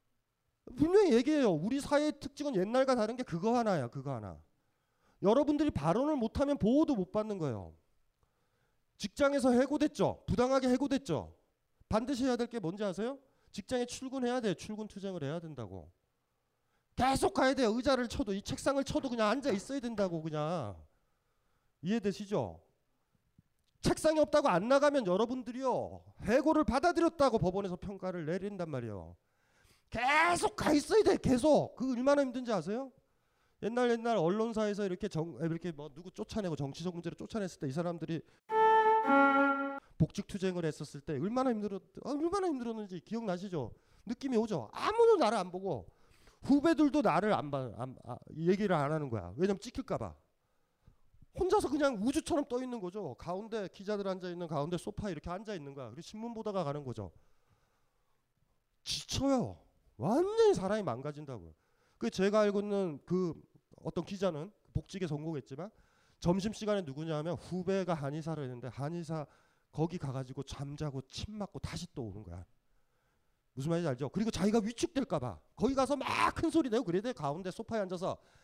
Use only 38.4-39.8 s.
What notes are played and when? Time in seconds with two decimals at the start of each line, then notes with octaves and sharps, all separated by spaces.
38.52 A4
39.05 C#4